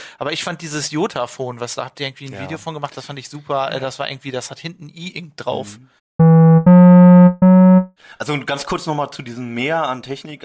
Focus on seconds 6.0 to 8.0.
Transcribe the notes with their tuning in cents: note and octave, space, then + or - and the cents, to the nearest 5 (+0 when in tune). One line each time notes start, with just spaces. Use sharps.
E3 -20
F3 +45
F#3 +0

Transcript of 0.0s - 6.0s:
Aber ich fand dieses Jota-Phone, was da habt ihr irgendwie ein Ja. Video von gemacht, das fand ich super. Das war irgendwie, das hat hinten E-Ink drauf.